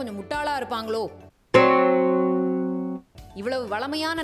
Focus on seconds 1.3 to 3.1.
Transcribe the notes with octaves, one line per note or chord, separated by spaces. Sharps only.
F#3 C4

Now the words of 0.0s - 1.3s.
கொஞ்சம் முட்டாளாக இருப்பாங்களோ?